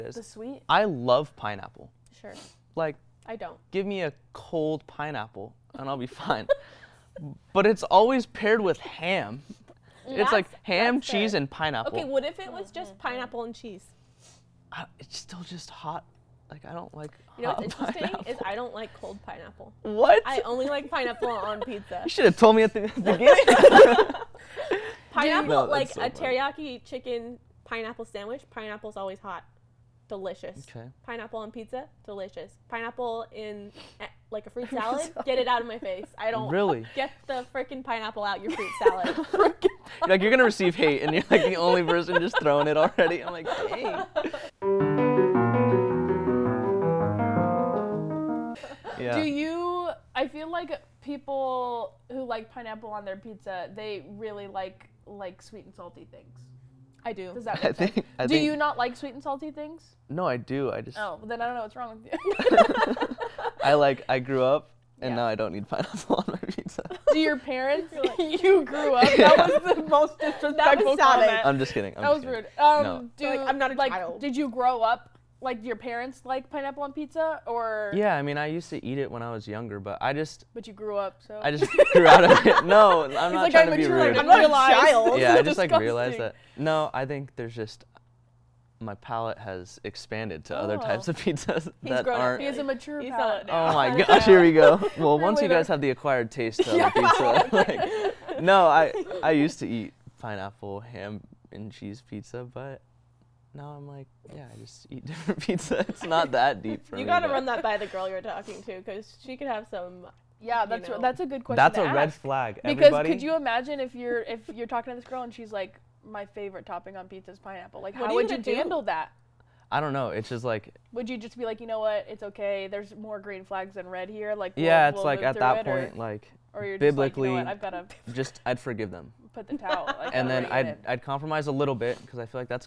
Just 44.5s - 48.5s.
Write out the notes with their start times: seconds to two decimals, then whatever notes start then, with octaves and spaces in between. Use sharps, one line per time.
44.62 G3
44.80 D3
44.98 B3
45.17 F#3
45.35 A#2
45.54 B3
45.72 F#3
45.90 E2
46.09 F#3
46.27 B2
46.45 A2
46.63 G3
46.82 E3
47.00 G#2
47.19 A#3
47.36 F3
47.55 B3
47.73 G#3
47.92 D#3
48.10 D#4
48.28 A#3